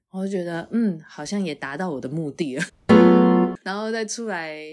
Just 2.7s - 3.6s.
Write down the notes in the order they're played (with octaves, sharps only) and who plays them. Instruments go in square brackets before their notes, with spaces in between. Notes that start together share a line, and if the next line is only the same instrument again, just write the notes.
[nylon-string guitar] F#3 A3 B3 F4 G#4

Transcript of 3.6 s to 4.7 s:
然后再出来